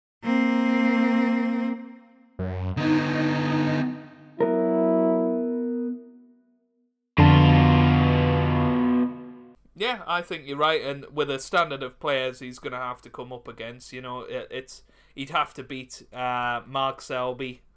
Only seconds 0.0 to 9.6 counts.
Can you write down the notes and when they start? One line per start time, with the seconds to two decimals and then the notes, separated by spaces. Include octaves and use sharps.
0.23 A#3 C4
2.39 F#2
2.77 D3 B3 D#4
4.40 F#3 B3 E4 A#4
7.18 F2 B2 D3 F4 A5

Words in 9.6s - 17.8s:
Yeah, I think you're right, and with a standard of players he's going to have to come up against, you know, it, it's he'd have to beat uh, Mark Selby